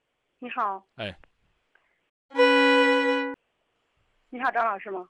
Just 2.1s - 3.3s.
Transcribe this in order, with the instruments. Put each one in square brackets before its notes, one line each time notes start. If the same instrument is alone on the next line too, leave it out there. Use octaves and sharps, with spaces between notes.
[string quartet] C#4 B4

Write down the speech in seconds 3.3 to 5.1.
你好，张老师吗？